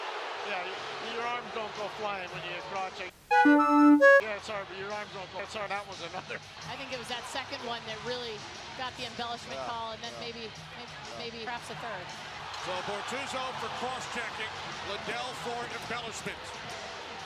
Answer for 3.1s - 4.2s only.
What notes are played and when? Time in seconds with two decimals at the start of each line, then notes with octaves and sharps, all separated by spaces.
3.31 B4 G#5
3.45 D4
3.58 E6
3.99 C#5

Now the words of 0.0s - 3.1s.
Yeah, your arms don't go flying when you cross check.